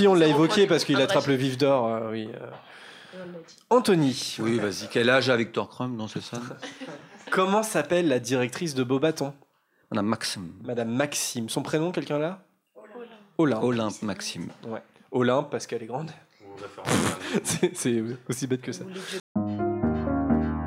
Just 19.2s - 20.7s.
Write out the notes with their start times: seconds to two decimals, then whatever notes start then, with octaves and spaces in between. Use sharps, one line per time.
19.36 G#2
19.59 F4
19.83 D#2
20.07 C#4
20.30 D#2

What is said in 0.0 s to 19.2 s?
Si on l'a évoqué parce qu'il attrape le vif d'or, euh, oui. euh. Anthony. Oui, vas-y. Quel âge a Victor Crumb Non, c'est ça Comment s'appelle la directrice de Beaubaton? Madame Maxime. Madame Maxime. Son prénom, quelqu'un là? Olympe. Olympe Maxime. Ouais. Olympe parce qu'elle est grande. C'est- aussi bête que ça.